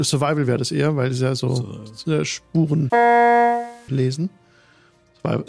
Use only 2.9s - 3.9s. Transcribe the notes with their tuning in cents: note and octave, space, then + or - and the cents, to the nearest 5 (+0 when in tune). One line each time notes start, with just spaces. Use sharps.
A#3 +30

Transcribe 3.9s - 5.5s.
lesen. Survival,